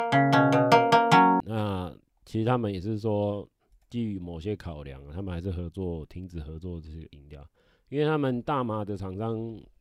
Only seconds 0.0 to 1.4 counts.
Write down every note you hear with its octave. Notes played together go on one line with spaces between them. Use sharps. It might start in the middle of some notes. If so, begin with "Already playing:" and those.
Already playing: A#3
C#3
B2 C#4
B2
A#3
A#3
F#3 C#4